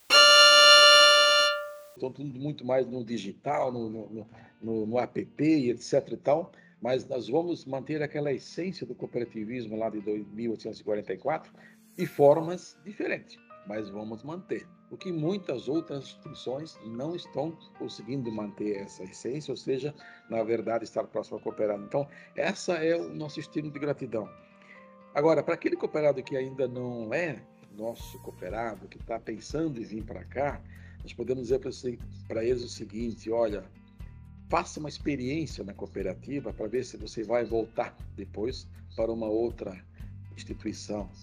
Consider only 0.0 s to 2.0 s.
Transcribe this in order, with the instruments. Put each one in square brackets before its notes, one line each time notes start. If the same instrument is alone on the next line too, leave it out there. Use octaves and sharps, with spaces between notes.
[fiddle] D5 F6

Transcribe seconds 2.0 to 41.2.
estão tudo muito mais no digital, no, no, no, no app e etc e tal, mas nós vamos manter aquela essência do cooperativismo lá de 1844 de formas diferentes, mas vamos manter. O que muitas outras instituições não estão conseguindo manter essa essência, ou seja, na verdade, estar próximo ao cooperado. Então, essa é o nosso estilo de gratidão. Agora, para aquele cooperado que ainda não é nosso cooperado, que está pensando em vir para cá, nós podemos dizer para eles o seguinte: olha, faça uma experiência na cooperativa para ver se você vai voltar depois para uma outra instituição.